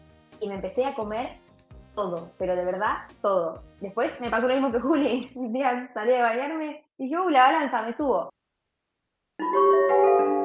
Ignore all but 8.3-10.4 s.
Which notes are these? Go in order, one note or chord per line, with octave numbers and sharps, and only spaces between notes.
D#4 F4
G4 C#5 C#6
C#5 E5
G4 B4 F#5 G#5
A4 F5
D4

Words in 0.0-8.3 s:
Y me empecé a comer todo, pero de verdad todo. Después me pasó lo mismo que Juli. Un día salí a bañarme y dije, uh, la balanza, me subo.